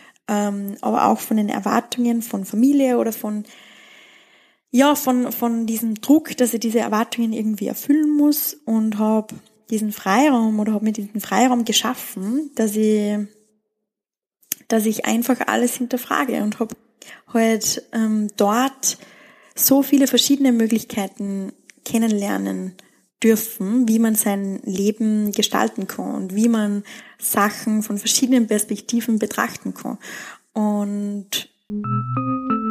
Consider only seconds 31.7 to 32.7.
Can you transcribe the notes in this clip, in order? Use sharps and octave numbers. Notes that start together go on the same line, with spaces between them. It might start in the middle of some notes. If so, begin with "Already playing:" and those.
Already playing: G#3
B2 E6
C4 D#6
A3 E6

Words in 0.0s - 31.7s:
ähm, aber auch von den Erwartungen von Familie oder von ja von von diesem Druck, dass ich diese Erwartungen irgendwie erfüllen muss und habe diesen Freiraum oder habe mir diesen Freiraum geschaffen, dass ich dass ich einfach alles hinterfrage und habe halt ähm, dort so viele verschiedene Möglichkeiten kennenlernen dürfen, wie man sein Leben gestalten kann und wie man Sachen von verschiedenen Perspektiven betrachten kann. Und